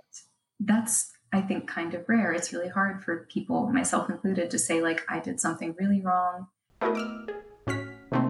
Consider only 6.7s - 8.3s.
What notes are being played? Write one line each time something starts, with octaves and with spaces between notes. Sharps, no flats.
A3 B3 E4 F#4 A#4 D#5
D6 E6 F6
G#4
A2 C#4 F#4 F6 B6
C3 D#3 A3 A#3 C4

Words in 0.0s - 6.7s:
that's I think kind of rare. It's really hard for people, myself included, to say like I did something really wrong,